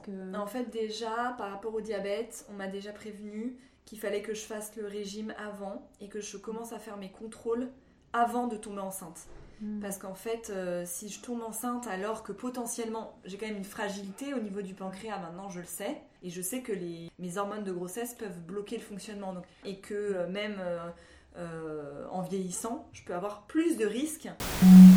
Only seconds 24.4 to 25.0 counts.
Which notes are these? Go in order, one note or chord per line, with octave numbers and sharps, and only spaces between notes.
F#3